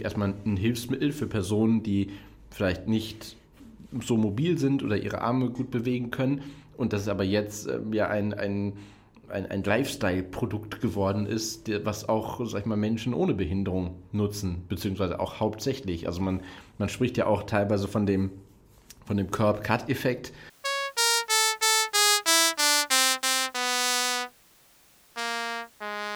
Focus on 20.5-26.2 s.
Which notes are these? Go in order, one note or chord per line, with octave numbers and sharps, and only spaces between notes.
C#5
A#4
A4
A4
G#4
E4
D4
C4
C4
B3
A#3
G#3